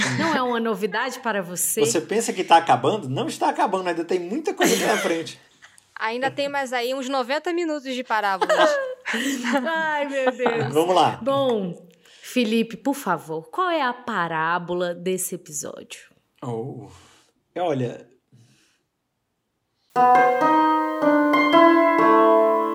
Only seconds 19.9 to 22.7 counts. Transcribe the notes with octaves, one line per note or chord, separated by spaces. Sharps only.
B3
C5
D#4
D4
C6
E4
A3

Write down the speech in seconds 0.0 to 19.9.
não é uma novidade para você? Você pensa que está acabando? Não está acabando, ainda tem muita coisa pela frente. Ainda tem mais aí uns 90 minutos de parábolas. Ai, meu Deus. Vamos lá. Bom, Felipe, por favor, qual é a parábola desse episódio? Oh. Olha.